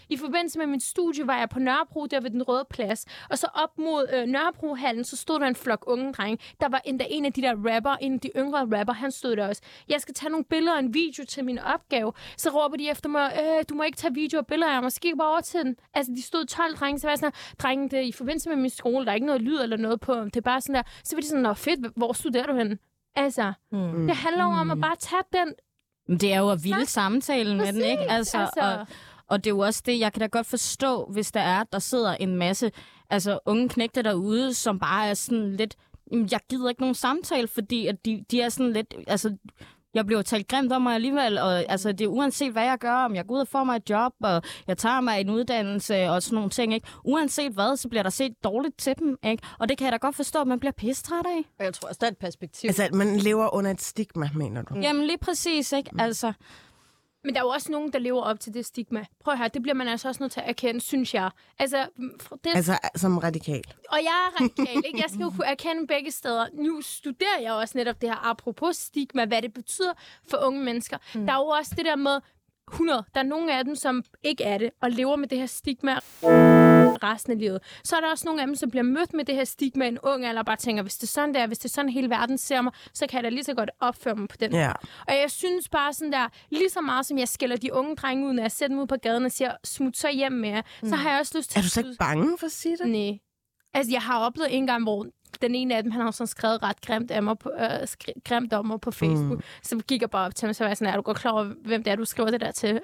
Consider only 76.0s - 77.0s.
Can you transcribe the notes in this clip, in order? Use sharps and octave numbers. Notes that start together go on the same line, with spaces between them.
E3 B3 E4 A4